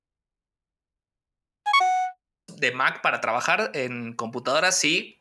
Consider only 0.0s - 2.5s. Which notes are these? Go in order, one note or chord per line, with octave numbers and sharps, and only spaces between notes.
G#5
C#6
F#5